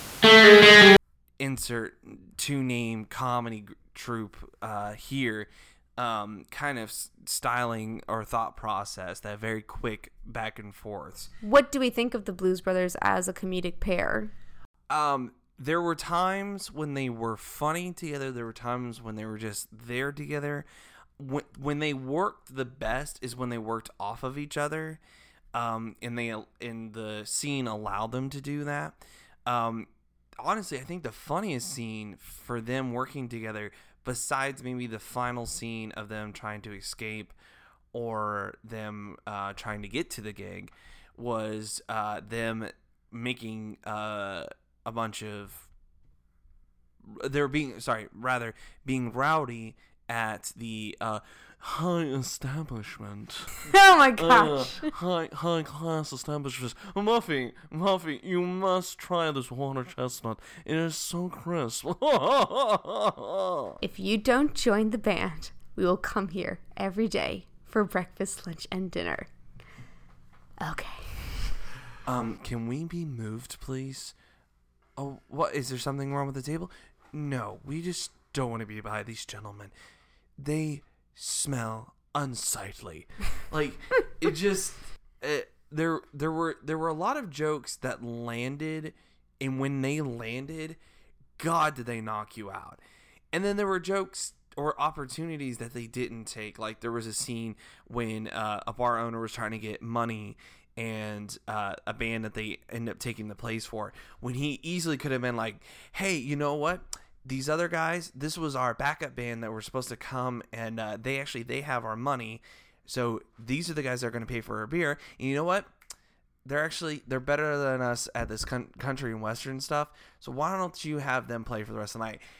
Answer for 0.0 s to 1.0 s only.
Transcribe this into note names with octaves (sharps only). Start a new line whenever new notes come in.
A3
G#3
G#3
G3